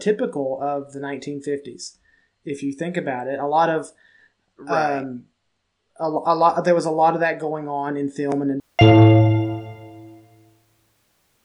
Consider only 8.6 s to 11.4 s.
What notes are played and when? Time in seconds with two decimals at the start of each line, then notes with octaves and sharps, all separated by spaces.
8.79 A2 F5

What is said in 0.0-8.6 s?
typical of the 1950s if you think about it. A lot of right. um, a, a lot there was a lot of that going on in film and in